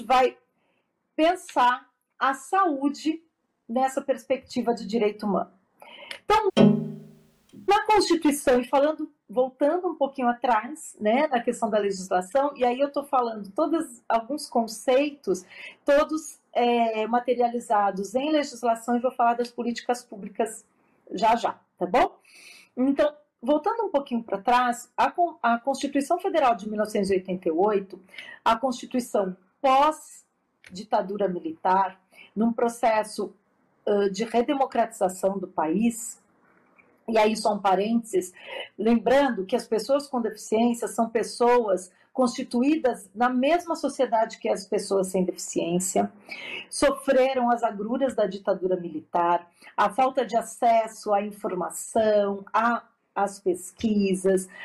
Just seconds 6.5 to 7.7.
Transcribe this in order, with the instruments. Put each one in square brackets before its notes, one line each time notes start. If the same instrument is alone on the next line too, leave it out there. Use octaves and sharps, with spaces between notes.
[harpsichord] D#2 F#3 G#3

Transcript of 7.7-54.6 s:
na Constituição, e falando, voltando um pouquinho atrás, né, na questão da legislação, e aí eu estou falando todos alguns conceitos, todos é, materializados em legislação, e vou falar das políticas públicas já já, tá bom? Então, voltando um pouquinho para trás, a, a Constituição Federal de 1988, a Constituição pós-ditadura militar, num processo uh, de redemocratização do país, e aí só um parênteses, lembrando que as pessoas com deficiência são pessoas constituídas na mesma sociedade que as pessoas sem deficiência, sofreram as agruras da ditadura militar, a falta de acesso à informação, às pesquisas,